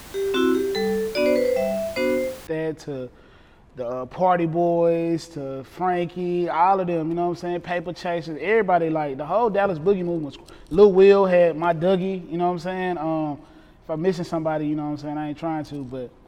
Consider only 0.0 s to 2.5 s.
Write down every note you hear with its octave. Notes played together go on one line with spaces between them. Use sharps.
G4
C4 E4 F#4
G4
G3 A4
B3 D4 F#4 D5
C5
B4
C5
G3 E5
B3 D4 F#4 C5